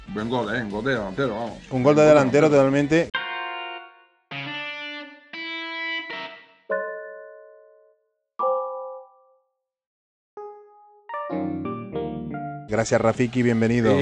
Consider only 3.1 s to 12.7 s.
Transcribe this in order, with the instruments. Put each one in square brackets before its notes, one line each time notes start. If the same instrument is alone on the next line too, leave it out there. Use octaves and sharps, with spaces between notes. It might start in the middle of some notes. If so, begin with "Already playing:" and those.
[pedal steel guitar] F4 F#4 A#4 C5
[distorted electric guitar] C#3
D4
E4
A#4 E5
[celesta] A4 C#5 D#5 C6 F#6 A6
C5 G5 G#5 B5 D6
[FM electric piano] G#4
D5 A#5
F#2 D#3 F3 C#4 F4
A#2 G3 D6
D2 D#3 F3 G3 A#3
D3 F5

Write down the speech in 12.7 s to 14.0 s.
Gracias, Rafiki, bienvenido.